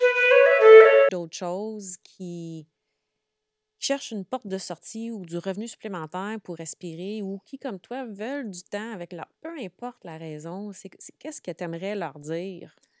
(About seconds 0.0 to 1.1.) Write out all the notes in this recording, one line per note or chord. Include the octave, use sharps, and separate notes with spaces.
B4
B4
C#5
E5
A4
E5
C#5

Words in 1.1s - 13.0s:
d'autres choses, qui cherchent une porte de sortie ou du revenu supplémentaire pour respirer ou qui, comme toi, veulent du temps avec leur... Peu importe la raison, qu'est-ce que tu aimerais leur dire?